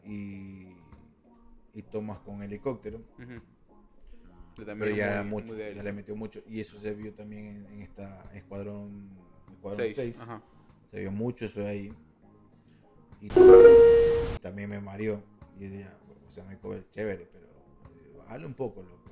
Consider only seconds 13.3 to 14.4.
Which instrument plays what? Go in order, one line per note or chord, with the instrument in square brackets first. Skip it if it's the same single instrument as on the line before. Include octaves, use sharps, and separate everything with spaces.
[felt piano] F#4
A#4
A#4